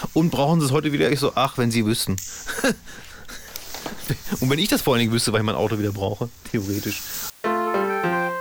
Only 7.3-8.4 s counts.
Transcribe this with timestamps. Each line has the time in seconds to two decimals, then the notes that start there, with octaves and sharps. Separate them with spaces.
7.44 A3 F4
7.66 A4
7.74 G3
7.89 G5
8.03 F3
8.12 C5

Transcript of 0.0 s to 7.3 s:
und brauchen Sie es heute wieder? Ich so, ach, wenn Sie wüssten. und wenn ich das vor allen Dingen wüsste, weil ich mein Auto wieder brauche, theoretisch.